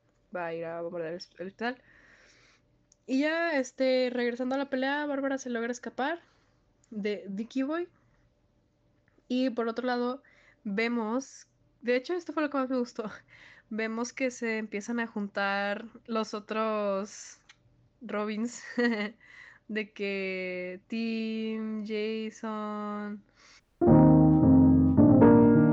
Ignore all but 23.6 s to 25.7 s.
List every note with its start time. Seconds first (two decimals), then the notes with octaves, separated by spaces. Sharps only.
23.81 F4
23.86 D#2 D#3 C4 D#4
24.42 F1 F2 D#3
24.97 A#1 G#2 D#3 D4
25.09 C4
25.21 A#3 D4
25.55 D#3